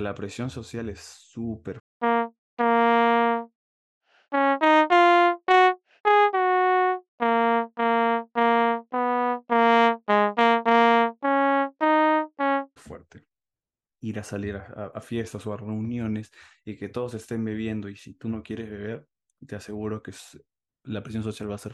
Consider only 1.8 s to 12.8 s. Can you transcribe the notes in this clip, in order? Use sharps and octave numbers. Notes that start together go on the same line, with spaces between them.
A#3
A#3
C#4
D#4
F4
F#4
G#4
F#4
A#3
A#3
A#3
B3
A#3
G#3
A#3
A#3
C#4
D#4
C#4